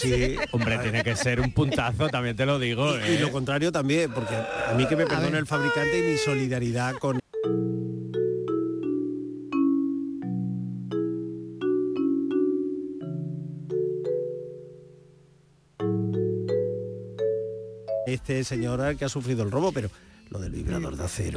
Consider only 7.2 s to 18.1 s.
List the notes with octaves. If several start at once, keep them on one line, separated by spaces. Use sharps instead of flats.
A4
B2 F#3 E4 G#4
F#4 A4
E4 G#4
D4 F#4
C#4 E4
B2 F#3
E4 G#4
D4 F#4
C#4 E4
D4 F#4
C#3 E3
F#4 A4
G#4 B4
A2 F#3 E4 G#4
F#4 A4
G#4 B4
A4 C#5
C#5 E5